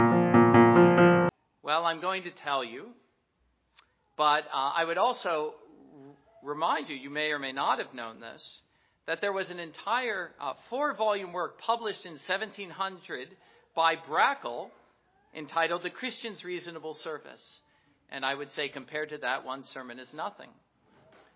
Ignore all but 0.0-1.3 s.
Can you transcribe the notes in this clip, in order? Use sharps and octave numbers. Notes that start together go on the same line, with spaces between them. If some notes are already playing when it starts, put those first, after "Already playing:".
Already playing: A#2 A#3
F3
A#2
A#2
F3
F3